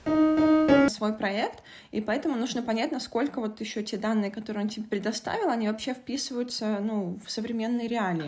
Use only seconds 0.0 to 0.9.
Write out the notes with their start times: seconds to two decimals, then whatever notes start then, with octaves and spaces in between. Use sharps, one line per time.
0.06 D#4
0.37 D#4
0.68 C#4